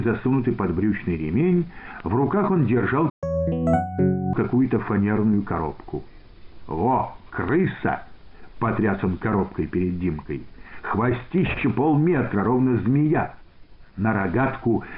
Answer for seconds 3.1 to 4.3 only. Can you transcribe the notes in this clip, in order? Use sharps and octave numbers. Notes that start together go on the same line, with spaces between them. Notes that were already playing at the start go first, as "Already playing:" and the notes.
E2 C#5
E3 B3
E5
F#2 F#5
C#3 F#3